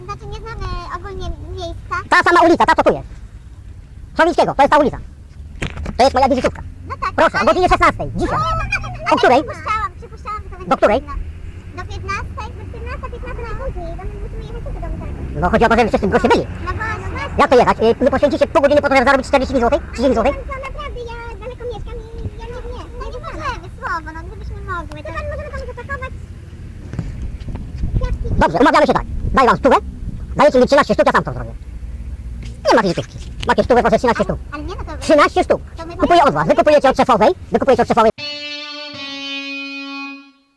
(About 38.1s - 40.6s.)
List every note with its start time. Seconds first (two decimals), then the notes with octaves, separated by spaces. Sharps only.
38.19 D4
38.94 C#4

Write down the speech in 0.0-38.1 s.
znaczy nie znamy ogólnie miejska. Ta sama ulica, ta co tu jest. Szowińskiego, to jest ta ulica. To jest moja wizytówka. No tak. Proszę, o ale- godzinie 16, dzisiaj. Ale O której? Przypuszczałam, przypuszczałam, że to będzie Do której? Do 15, do 15, 15 najpóźniej. Bo my musimy jechać tylko do Bukaresztu. No chodzi o to, żeby wszyscy goście byli. No bo, no właśnie. Jak to jechać? Y, Nie poświęcicie pół godziny po to, żeby zarobić 40 zł? 30 zł? To naprawdę, ja daleko mieszkam i ja nie, nie, no nie możemy, słowo, no gdybyśmy mogły. To pan możemy panu zapakować kwiatki. Dobrze, umawiamy się tak. Daj wam stówę, dajecie mi 13 sztuk, ja sam to zrobię. Nie ma wizytówki. Macie stówę, proszę 13 sztuk. Ale nie, no to... 13 sztuk. Kupuję od was. Wy kupujecie od szefowej, wy kupujecie od szefowej